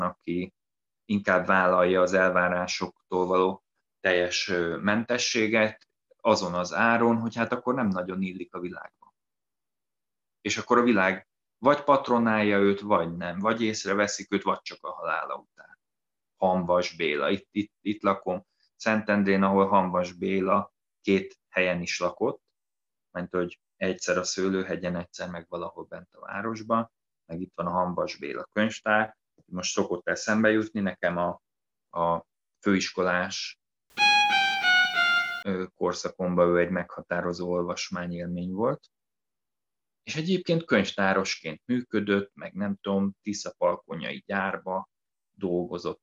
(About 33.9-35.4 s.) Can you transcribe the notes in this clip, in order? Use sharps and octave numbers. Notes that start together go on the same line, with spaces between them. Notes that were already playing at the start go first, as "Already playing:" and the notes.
G#5
G5
F#5
F5